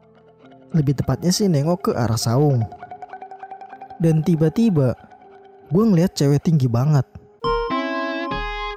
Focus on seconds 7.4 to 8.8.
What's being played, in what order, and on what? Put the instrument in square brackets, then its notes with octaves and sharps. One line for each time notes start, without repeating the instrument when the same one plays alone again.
[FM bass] D1 [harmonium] A#4 [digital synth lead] C6
[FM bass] C4 [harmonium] C#4 [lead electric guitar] E4
[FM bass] D#1 [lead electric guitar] G#4